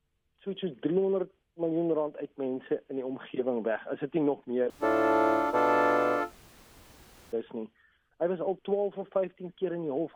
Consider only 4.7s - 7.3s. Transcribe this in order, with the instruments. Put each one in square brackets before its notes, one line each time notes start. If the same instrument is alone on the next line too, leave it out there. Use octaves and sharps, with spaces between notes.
[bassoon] A2 [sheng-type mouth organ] D4 F4 A4
[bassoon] B2 [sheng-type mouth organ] D4 F4 A4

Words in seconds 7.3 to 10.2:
is nie. Hy was al 12 of 15 keer in die hof.